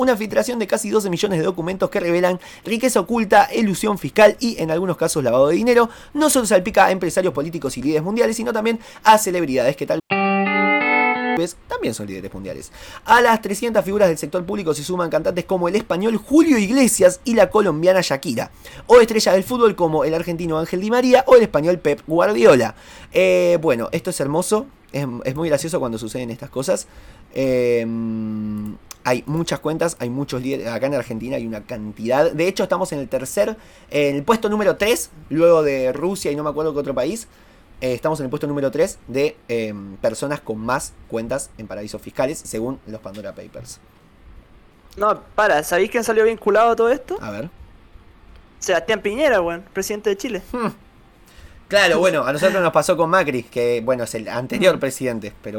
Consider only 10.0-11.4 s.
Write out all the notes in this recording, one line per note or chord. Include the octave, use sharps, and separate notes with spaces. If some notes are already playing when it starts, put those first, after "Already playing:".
G3 G4
D4 G#4
B3 A4
B3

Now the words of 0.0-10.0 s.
Una filtración de casi 12 millones de documentos que revelan riqueza oculta, elusión fiscal y en algunos casos lavado de dinero. No solo salpica a empresarios políticos y líderes mundiales, sino también a celebridades que tal